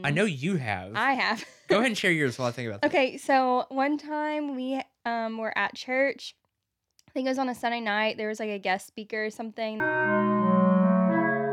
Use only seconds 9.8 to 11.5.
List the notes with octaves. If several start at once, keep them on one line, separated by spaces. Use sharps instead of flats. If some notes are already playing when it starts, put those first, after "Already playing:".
Already playing: B2 D#4
G#3
F#3
A3
C#3 E4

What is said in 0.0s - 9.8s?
I know you have. I have. Go ahead and share yours while I think about that. Okay, so one time we um were at church. I think it was on a Sunday night. There was like a guest speaker or something.